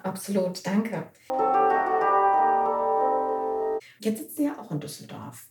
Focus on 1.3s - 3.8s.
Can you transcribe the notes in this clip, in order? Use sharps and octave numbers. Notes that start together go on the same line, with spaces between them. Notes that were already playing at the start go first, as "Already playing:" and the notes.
Already playing: C4 D#4
F#3 A4
G4
A3 D#4 F#4
F#4
G3 G4
A#3 D#4
G3 A4
C4 D#4
A3
D#4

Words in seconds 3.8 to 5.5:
Jetzt sitzt du ja auch in Düsseldorf.